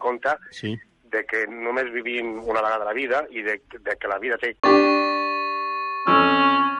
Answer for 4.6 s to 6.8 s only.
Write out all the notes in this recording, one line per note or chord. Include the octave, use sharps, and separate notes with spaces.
D4 G4 C#6 A6
F2 C#4 E6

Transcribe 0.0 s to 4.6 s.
compte Sí, de que només vivim una vegada la vida i de, de que la vida té